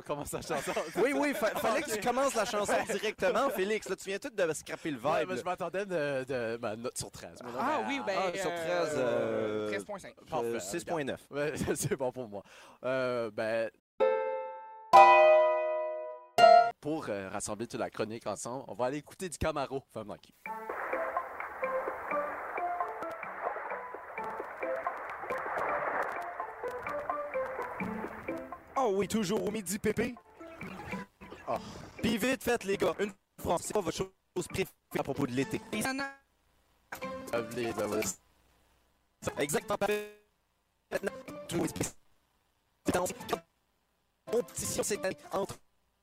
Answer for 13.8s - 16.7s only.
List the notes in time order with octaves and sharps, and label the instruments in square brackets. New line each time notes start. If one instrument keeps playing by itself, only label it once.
[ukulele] A4 C5
[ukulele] F4 G5 B5 [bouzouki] B4 D#5
[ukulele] A#4 E5 [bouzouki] F5